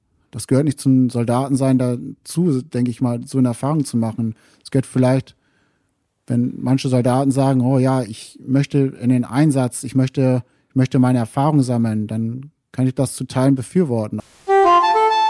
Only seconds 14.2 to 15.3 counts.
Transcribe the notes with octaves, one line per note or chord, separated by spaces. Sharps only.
G4
F4
A5
A4
A5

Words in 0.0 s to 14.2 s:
Das gehört nicht zum Soldatensein dazu, denke ich mal, so eine Erfahrung zu machen. Es gehört vielleicht wenn manche Soldaten sagen, oh ja, ich möchte in den Einsatz, ich möchte, ich möchte meine Erfahrungen sammeln, dann kann ich das zu Teilen befürworten.